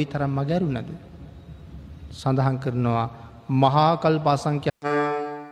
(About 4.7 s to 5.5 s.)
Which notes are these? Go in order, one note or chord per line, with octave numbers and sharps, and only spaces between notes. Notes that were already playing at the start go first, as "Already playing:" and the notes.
D3